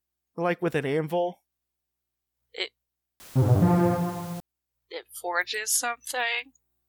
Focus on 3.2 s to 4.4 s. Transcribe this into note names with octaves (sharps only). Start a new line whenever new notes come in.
C3
G#2
B2
G2
F3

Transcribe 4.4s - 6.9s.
it forges something.